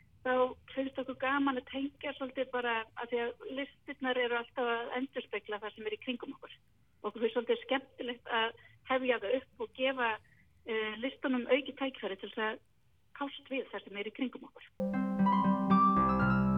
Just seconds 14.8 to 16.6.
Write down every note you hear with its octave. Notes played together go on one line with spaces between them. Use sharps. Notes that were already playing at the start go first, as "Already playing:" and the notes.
Already playing: G3 C5
C4
G3
B5
C6
G3
G3 D6
C2
E6
C3 F6
E6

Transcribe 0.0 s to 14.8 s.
þá finnst okkur gaman að tengja svolítið bara að því að listirnar eru alltaf að endurspegla það sem er í kringum okkur. Okkur finnst svolítið skemmtilegt að hefja það upp og gefa uh, listunum auki tækfæri til þess að kást við það sem er í kringum okkur.